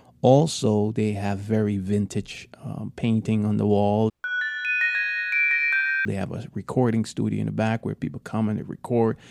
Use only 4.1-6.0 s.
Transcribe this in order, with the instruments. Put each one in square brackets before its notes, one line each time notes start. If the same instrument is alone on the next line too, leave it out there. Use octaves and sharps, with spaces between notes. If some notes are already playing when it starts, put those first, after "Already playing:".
[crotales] F#6
A6
D#7
A#6
G#6
D7
A#6
G6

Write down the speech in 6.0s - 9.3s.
They have a recording studio in the back where people come and they record.